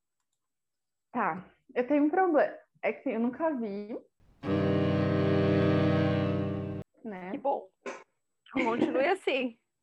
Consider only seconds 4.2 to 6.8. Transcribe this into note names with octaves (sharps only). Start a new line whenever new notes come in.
G2 C3 D#3